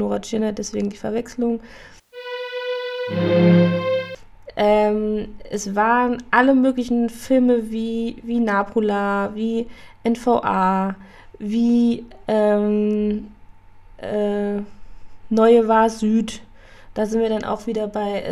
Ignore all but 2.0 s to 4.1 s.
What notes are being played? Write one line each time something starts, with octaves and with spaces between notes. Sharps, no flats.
B4
B4
G#2 F3 C5
C5